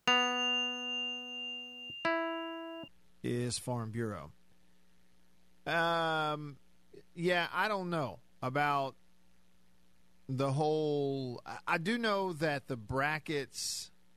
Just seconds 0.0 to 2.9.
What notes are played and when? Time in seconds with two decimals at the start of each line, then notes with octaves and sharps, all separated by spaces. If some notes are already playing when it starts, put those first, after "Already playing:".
0.08 B3 F7
2.05 E4